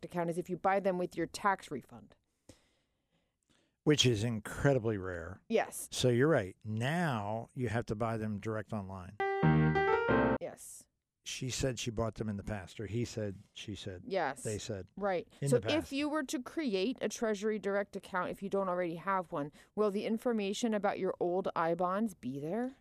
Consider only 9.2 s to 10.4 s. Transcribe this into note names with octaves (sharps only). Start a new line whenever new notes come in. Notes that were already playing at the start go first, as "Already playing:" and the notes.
Already playing: G4
D#2 D#3 A#3
G4
A4
A#4
C2 A#2 A3 C4 C5